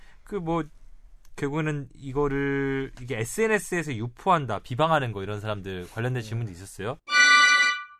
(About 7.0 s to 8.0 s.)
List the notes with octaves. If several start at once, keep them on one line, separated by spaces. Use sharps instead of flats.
D6 F#6 B6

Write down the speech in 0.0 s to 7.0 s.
게그뭐 결국에는 이거를 이게 SNS에서 유포한다, 비방하는 거 이런 사람들 관련된 질문도 있었어요.